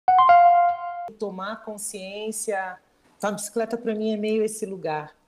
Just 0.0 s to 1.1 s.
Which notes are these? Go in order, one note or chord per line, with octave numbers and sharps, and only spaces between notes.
F#5
C6
F5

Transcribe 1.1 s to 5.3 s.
tomar consciência. Então, a bicicleta para mim é meio esse lugar